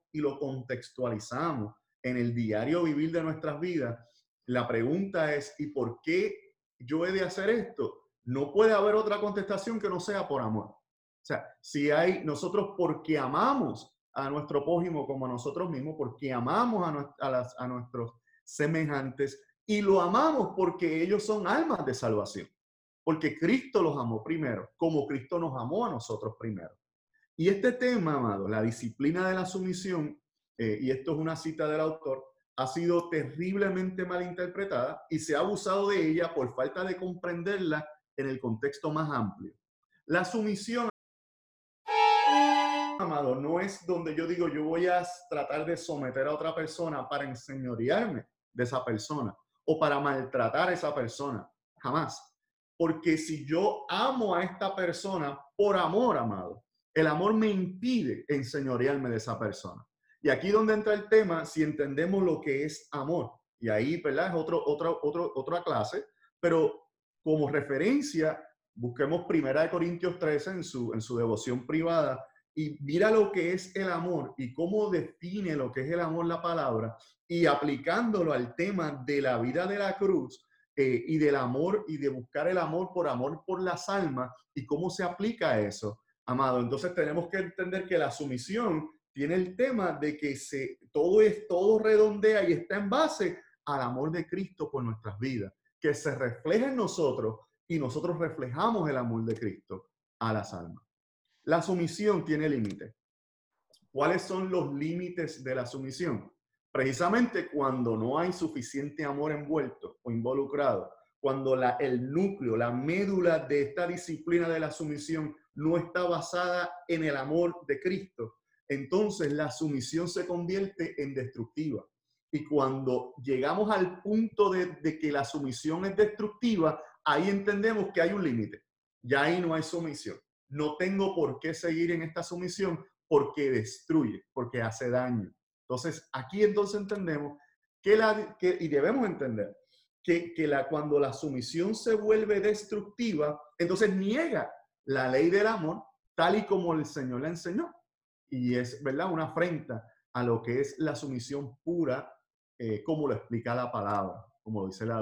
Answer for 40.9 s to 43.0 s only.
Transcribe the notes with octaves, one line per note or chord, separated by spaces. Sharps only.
A4 A#4 G#5
D4 B5